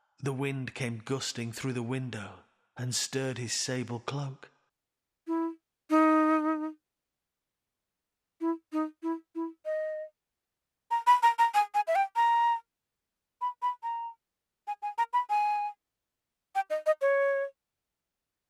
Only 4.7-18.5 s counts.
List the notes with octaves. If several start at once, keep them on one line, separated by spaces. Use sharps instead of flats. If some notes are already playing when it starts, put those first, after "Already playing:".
E4
D#4
E4
D#4
E4
E4
D#5
A#5
B5
A#5
A#5
G#5
G#5
E5
G5
A#5
B5
B5
A#5
G#5
G#5
A#5
B5
G#5
G5
D#5
D#5
C#5